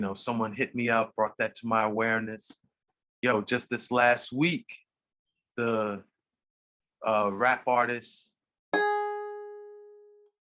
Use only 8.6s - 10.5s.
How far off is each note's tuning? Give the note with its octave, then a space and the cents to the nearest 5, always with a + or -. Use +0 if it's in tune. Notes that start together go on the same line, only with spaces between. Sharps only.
G#4 +0 G#5 +0